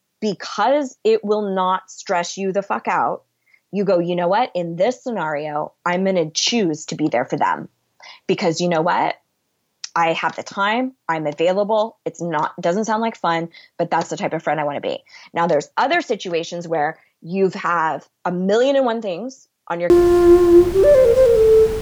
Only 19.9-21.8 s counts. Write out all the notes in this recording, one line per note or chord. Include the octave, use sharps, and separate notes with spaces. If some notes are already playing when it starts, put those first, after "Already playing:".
Already playing: F4
G4
D5
C5
A#4
C5
A#4
A4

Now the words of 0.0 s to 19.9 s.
because it will not stress you the fuck out. You go, you know what? In this scenario, I'm going to choose to be there for them because you know what? I have the time, I'm available. It's not doesn't sound like fun, but that's the type of friend I want to be. Now there's other situations where you have have a million and one things on your